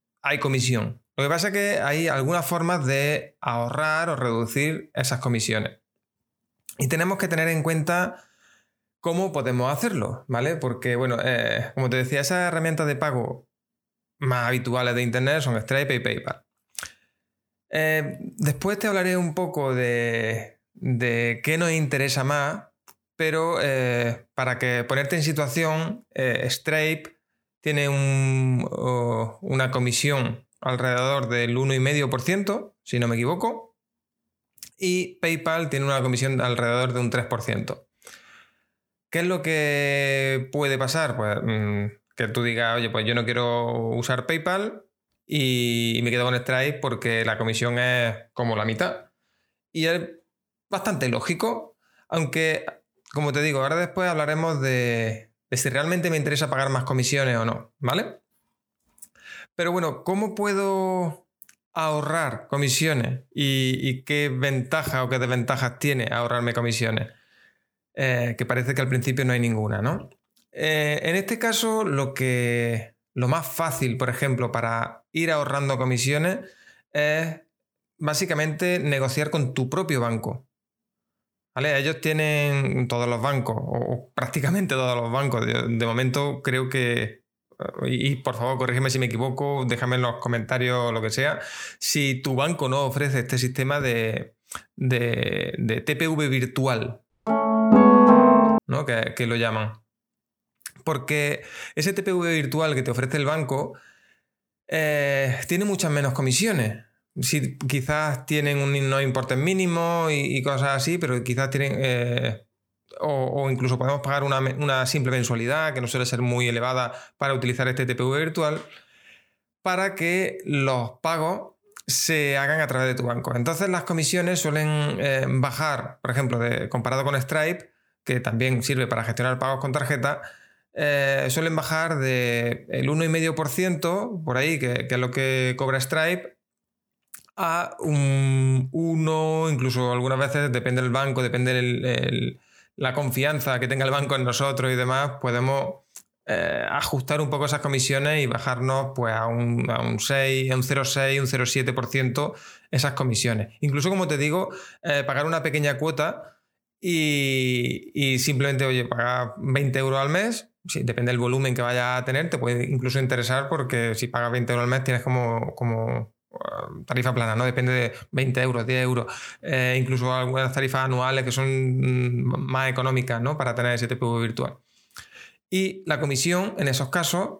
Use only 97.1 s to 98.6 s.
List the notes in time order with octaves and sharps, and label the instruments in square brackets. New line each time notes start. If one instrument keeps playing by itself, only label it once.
[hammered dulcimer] A3 C#4
[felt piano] G#3 [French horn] B3 [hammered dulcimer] C#5 A5
[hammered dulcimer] D#3 A3 C4